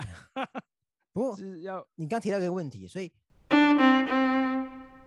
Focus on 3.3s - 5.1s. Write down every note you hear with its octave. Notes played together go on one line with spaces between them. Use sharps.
D4
C4
C4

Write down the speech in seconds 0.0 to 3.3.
不过是要你刚提到一个问题，所以